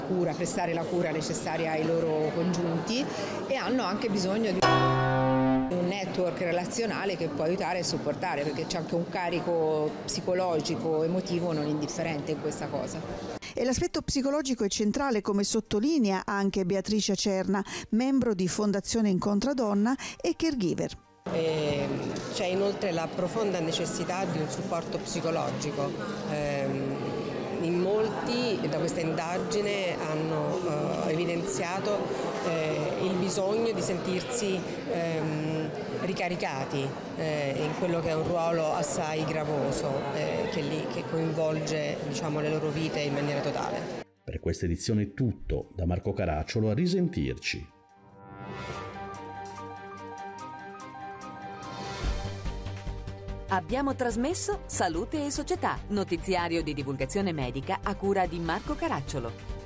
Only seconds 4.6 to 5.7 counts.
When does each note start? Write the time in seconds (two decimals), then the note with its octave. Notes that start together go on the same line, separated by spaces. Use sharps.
4.62 C3 G3 E4 F#4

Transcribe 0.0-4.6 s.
cura, prestare la cura necessaria ai loro congiunti e hanno anche bisogno di